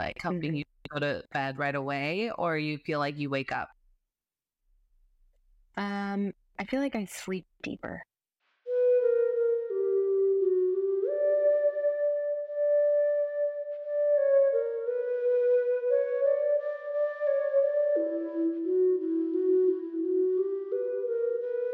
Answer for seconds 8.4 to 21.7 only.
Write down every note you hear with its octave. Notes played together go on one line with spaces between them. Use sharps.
B4
A#4
A#4
G4
F#4
G4
D5
D5
D5
C#5
A#4
B4
C#5
D5
D5
D5
C#5
D5
E4
F#4
E4
F#4
E4
F#4
G4
B4
A#4
B4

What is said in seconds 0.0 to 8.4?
like helping you go to bed right away, or you feel like you wake up. Um, I feel like I sleep deeper.